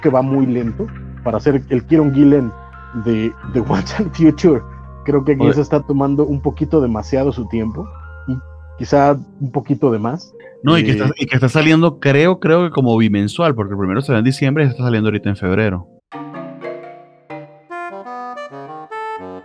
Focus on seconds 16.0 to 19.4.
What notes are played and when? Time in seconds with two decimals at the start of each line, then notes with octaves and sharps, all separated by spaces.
16.12 D3 C#4 D4 F5 G5 D6
16.34 F3 C4 E4 C#5 E5
16.61 F4 A#4 B4 C#5 D#5 E5
16.83 F5
17.30 D3 D#4 D5 G5
17.70 F4
17.90 G3
18.05 B3
18.36 D5
18.51 C#3
18.67 D#3
18.91 A4
19.19 F#2